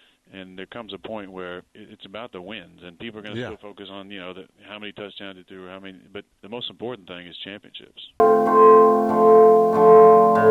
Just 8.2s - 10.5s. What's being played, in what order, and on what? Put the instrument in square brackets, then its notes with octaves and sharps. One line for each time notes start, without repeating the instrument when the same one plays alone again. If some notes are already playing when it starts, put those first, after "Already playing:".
Already playing: [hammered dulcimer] D#3 A3 C4 F4
D#3 A3 C4 F4
D3 F3 A3
D3 F3 A3
A2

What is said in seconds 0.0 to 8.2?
And there comes a point where it's about the wins, and people are going to Yeah. still focus on you know the, how many touchdowns you threw, how many. But the most important thing is championships.